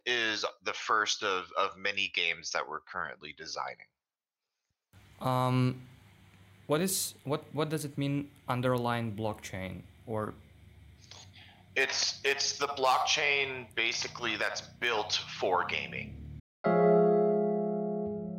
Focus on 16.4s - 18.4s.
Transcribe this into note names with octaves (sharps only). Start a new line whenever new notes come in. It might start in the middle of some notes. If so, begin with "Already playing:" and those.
F3 G#3 G#4 C#5 E5 F5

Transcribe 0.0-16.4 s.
is the first of, of many games that we're currently designing. Um, what is what what does it mean underlying blockchain or it's it's the blockchain basically that's built for gaming.